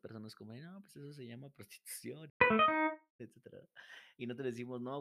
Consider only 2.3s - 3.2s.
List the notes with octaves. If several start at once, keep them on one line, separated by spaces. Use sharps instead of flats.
B4
A3
D#5
D#4